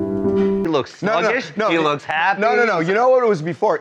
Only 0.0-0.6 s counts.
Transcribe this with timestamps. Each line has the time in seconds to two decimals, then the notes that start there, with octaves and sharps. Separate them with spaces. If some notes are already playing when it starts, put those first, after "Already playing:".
Already playing: G2 G3 E4
0.24 G3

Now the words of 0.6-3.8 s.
looks No, no, no. he looks happy. No, no, no. You know what it was before?